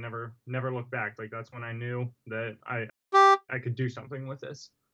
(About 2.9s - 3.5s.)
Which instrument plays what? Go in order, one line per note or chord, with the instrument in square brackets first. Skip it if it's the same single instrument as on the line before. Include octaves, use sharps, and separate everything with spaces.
[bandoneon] G4